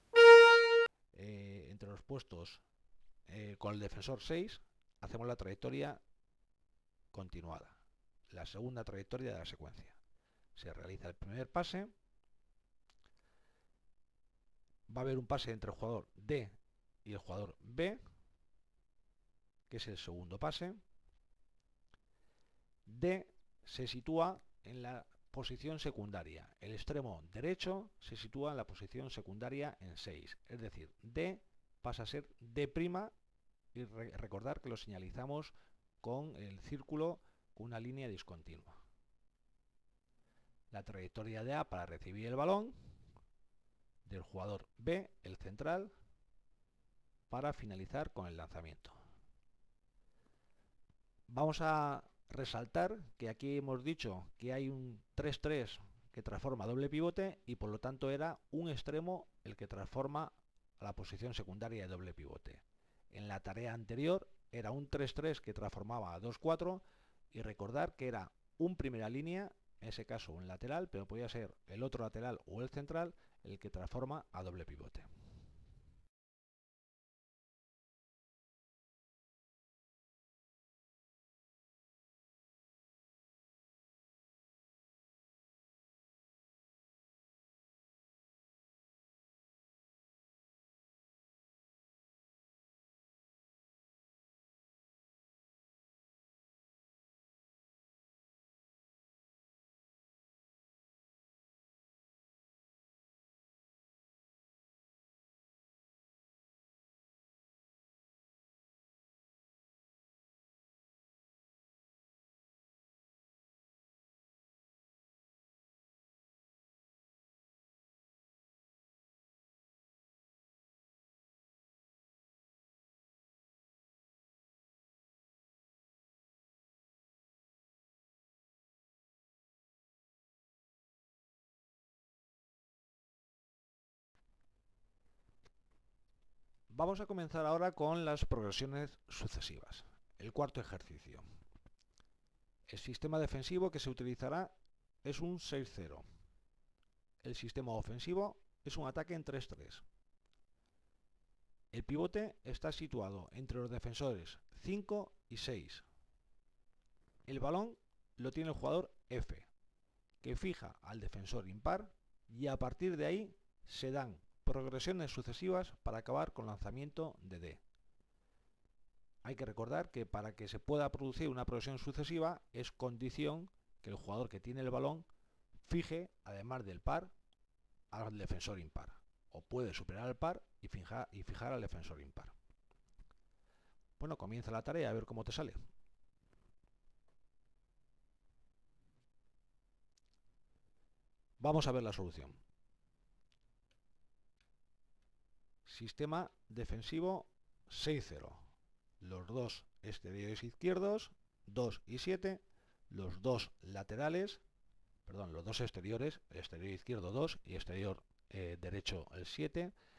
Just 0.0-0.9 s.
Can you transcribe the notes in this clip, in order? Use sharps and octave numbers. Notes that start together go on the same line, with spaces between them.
A#4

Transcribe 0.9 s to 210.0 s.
eh, entre los puestos eh, con el defensor 6, hacemos la trayectoria continuada, la segunda trayectoria de la secuencia. Se realiza el primer pase, va a haber un pase entre el jugador D y el jugador B, que es el segundo pase. D se sitúa en la posición secundaria. El extremo derecho se sitúa en la posición secundaria en 6. Es decir, D pasa a ser D' y recordar que lo señalizamos con el círculo con una línea discontinua. La trayectoria de A para recibir el balón del jugador B, el central, para finalizar con el lanzamiento. Vamos a resaltar que aquí hemos dicho que hay un 3-3 que transforma doble pivote y por lo tanto era un extremo el que transforma a la posición secundaria de doble pivote. En la tarea anterior era un 3-3 que transformaba a 2-4 y recordar que era un primera línea, en ese caso un lateral, pero podía ser el otro lateral o el central el que transforma a doble pivote. Vamos a comenzar ahora con las progresiones sucesivas. El cuarto ejercicio. El sistema defensivo que se utilizará es un 6-0. El sistema ofensivo es un ataque en 3-3. El pivote está situado entre los defensores 5 y 6. El balón lo tiene el jugador F, que fija al defensor impar y a partir de ahí se dan progresiones sucesivas para acabar con lanzamiento de D. Hay que recordar que para que se pueda producir una progresión sucesiva es condición que el jugador que tiene el balón fije, además del par, al defensor impar. O puede superar al par y fijar, y fijar al defensor impar. Bueno, comienza la tarea a ver cómo te sale. Vamos a ver la solución. Sistema defensivo 6-0. Los dos exteriores izquierdos, 2 y 7. Los dos laterales, perdón, los dos exteriores, exterior izquierdo 2 y exterior eh, derecho el 7.